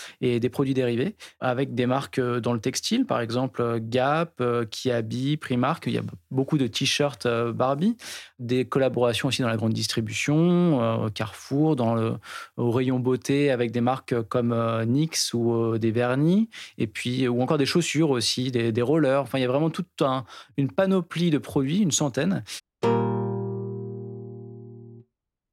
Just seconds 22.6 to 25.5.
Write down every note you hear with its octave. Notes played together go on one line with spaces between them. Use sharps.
A#2 G3 A#4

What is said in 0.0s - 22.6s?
et des produits dérivés, avec des marques euh, dans le textile, par exemple Gap, euh, Kiabi, Primark. Il y a beaucoup de t-shirts Barbie, des collaborations aussi dans la grande distribution, Carrefour, dans le au rayon beauté avec des marques comme NYX ou des vernis, et puis ou encore des chaussures aussi, des, rollers. Enfin, il y a vraiment toute une panoplie de produits, une centaine,